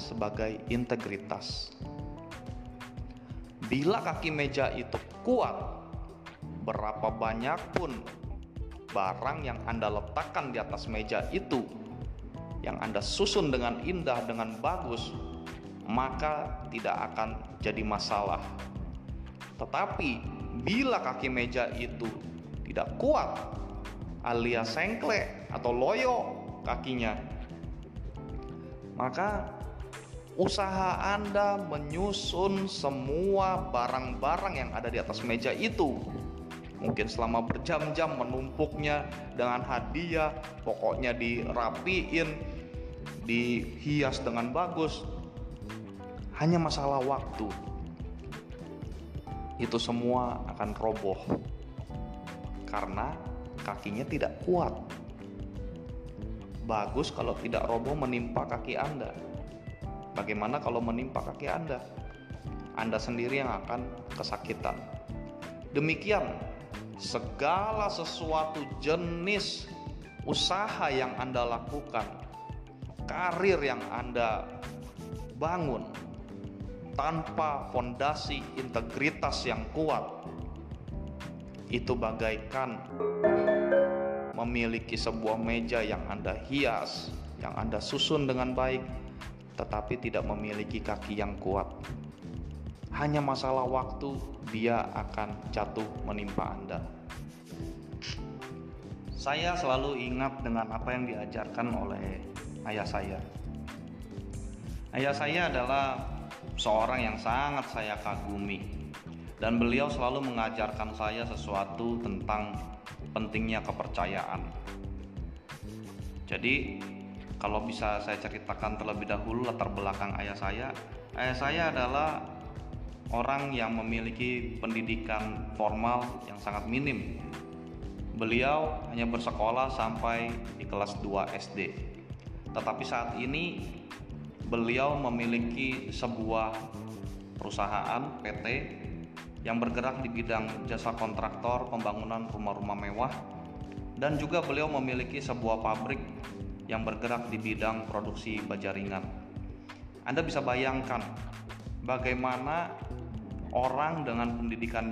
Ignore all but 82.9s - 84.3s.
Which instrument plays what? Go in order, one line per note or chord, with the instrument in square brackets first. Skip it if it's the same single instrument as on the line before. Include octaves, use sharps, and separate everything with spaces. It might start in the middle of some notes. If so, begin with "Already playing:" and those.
Already playing: [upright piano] F2 C#3 G#3
[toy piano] G#4
[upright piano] C#2 C#3 G#3 F4 [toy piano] D#5
[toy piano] D#5
C#5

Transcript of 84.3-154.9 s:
memiliki sebuah meja yang Anda hias, yang Anda susun dengan baik, tetapi tidak memiliki kaki yang kuat. Hanya masalah waktu, dia akan jatuh menimpa Anda. Saya selalu ingat dengan apa yang diajarkan oleh ayah saya. Ayah saya adalah seorang yang sangat saya kagumi, dan beliau selalu mengajarkan saya sesuatu tentang pentingnya kepercayaan. Jadi, kalau bisa saya ceritakan terlebih dahulu latar belakang ayah saya, ayah saya adalah orang yang memiliki pendidikan formal yang sangat minim. Beliau hanya bersekolah sampai di kelas 2 SD. Tetapi saat ini beliau memiliki sebuah perusahaan PT yang bergerak di bidang jasa kontraktor pembangunan rumah-rumah mewah dan juga beliau memiliki sebuah pabrik yang bergerak di bidang produksi baja ringan. Anda bisa bayangkan bagaimana orang dengan pendidikan